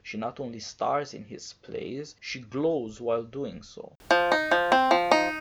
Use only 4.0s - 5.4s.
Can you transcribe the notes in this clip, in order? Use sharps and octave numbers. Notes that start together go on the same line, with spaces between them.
F3
D#4
F3
C4
F3
D#4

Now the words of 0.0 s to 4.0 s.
She not only stars in his plays, she glows while doing so.